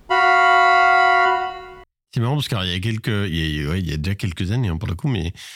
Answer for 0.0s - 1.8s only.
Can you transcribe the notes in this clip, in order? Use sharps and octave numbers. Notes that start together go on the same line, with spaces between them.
F#4 F5 B5